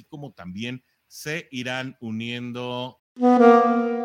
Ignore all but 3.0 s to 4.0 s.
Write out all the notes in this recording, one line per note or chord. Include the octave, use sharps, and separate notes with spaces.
B3
A#3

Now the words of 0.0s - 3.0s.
como también se irán uniendo